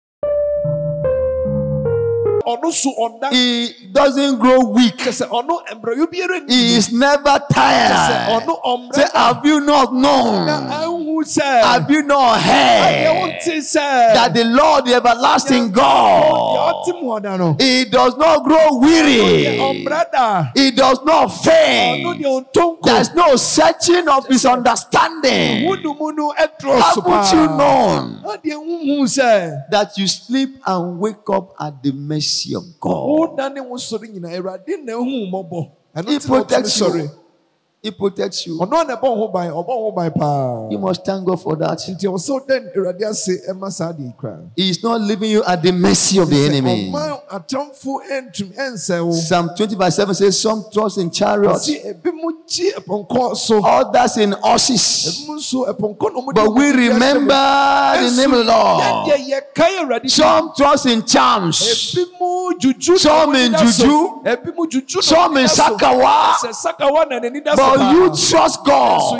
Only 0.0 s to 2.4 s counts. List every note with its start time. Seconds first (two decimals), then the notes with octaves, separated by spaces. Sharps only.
0.23 C2 D5
0.64 C3 D#3
1.04 D#2 C5
1.45 D3 G#3
1.85 G#2 A#4
2.26 G#4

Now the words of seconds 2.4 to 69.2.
ɔno so ɔnda He doesn't grow weak, kyɛ sɛ ɔno mmerɛyɛ biara nni He is never tired. Say, have you not known? Have you not heard that the Lord, the everlasting God, He does not grow weary. He does not faint. is no searching of his understanding. How Haven't you known that you sleep and wake up at the mercy of God? He protects you. He protects you. ɔno a na ɛbɔ wo ho ban ɔbɔ wo ho ban paa You must thank God for that. nti ɔwɔ sɛ woda awurade ase ɛma saa adeɛ yi koraa He is not leaving you at the mercy of the enemy. ɔma atamfo ɛntumi ɛnsɛ wo Psalm 20 verse 7 says, Some trust in chariots, ɔsi ebi mu gye ɛpɔnkɔ so others in horses. ebi mu nso ɛpɔnkɔ na ɔmo de But we di ahyɛ mu. remember the name of the Lord. Yɛdeɛ yɛkae Awurade. Some trust in charms, Ebi mu juju na Some in juju. Some in. Sakawa. Sɛ sakawa na n'ani da so But for you trust God.